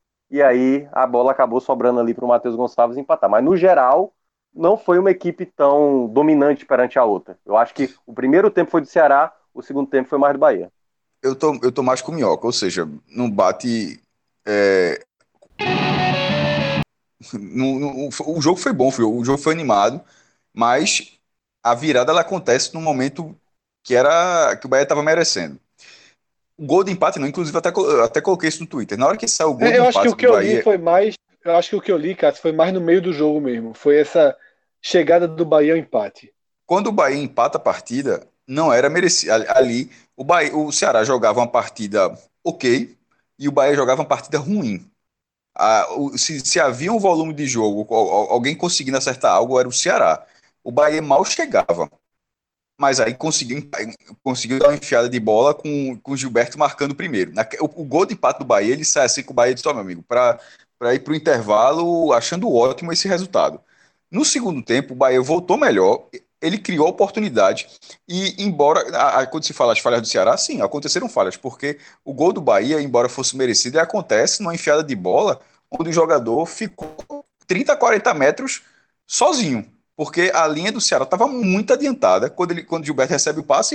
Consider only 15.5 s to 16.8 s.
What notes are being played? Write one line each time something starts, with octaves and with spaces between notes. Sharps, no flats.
G#4
D3 F#3 B3 D4 F#4
G#4
F#4
G#4
F#4
C#5
F#2 D3 A3 D4 D5
D5
C#5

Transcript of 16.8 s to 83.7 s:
no, o jogo foi bom, o jogo foi animado, mas a virada ela acontece num momento que era que o Bahia estava merecendo. O gol de empate, não, inclusive até, até coloquei isso no Twitter. Na hora que saiu o gol eu acho que o que eu Bahia... li foi mais, eu acho que o que eu li, Cássio, foi mais no meio do jogo mesmo. Foi essa chegada do Bahia ao empate. Quando o Bahia empata a partida, não era merecido. Ali, o, Bahia, o Ceará jogava uma partida ok e o Bahia jogava uma partida ruim. Ah, se, se havia um volume de jogo, alguém conseguindo acertar algo, era o Ceará o Bahia mal chegava. Mas aí conseguiu, conseguiu dar uma enfiada de bola com, com o Gilberto marcando primeiro. O, o gol de empate do Bahia, ele sai assim com o Bahia disse, meu amigo, para ir para o intervalo achando ótimo esse resultado. No segundo tempo, o Bahia voltou melhor, ele criou oportunidade. E, embora, a, a, quando se fala de falhas do Ceará, sim, aconteceram falhas, porque o gol do Bahia, embora fosse merecido, acontece numa enfiada de bola onde o jogador ficou 30, 40 metros sozinho porque a linha do Ceará estava muito adiantada quando, ele, quando Gilberto recebe o passe